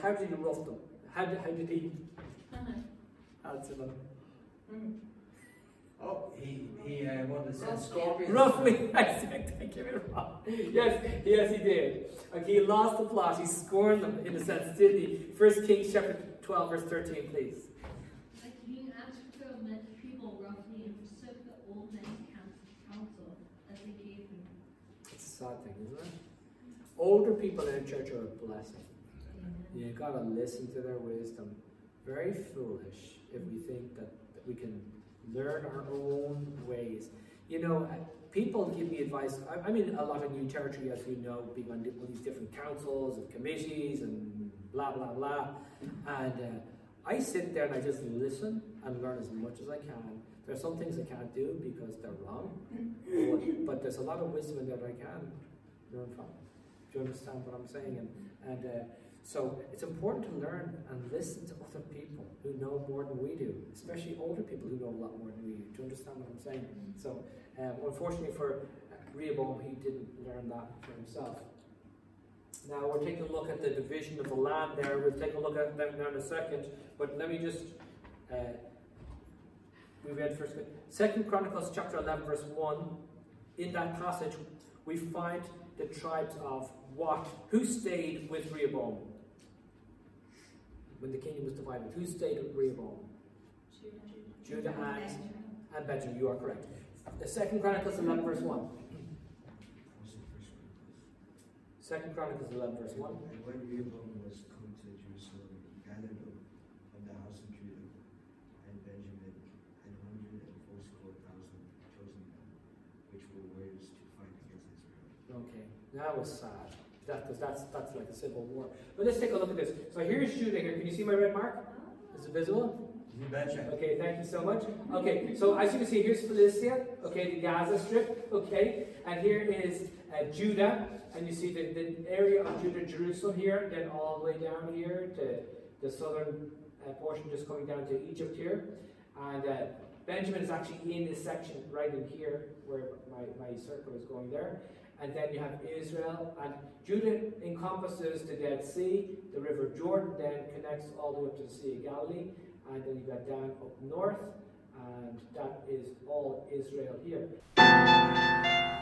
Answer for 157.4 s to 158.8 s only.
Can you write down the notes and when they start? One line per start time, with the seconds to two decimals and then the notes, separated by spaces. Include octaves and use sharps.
157.57 D2 C3 F3 B3 A5
157.86 A5
158.15 A5
158.44 F5